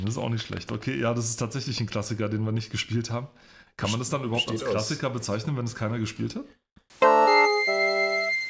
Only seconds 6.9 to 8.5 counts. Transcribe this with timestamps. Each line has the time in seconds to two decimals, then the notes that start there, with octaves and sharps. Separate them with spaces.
7.02 A3 D4 C5 A#5 E6
7.27 G#4 C7
7.68 G3 E5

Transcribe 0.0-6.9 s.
Das ist auch nicht schlecht. Okay, ja, das ist tatsächlich ein Klassiker, den wir nicht gespielt haben. Kann man das dann überhaupt als Besteht aus- Klassiker bezeichnen, wenn es keiner gespielt hat?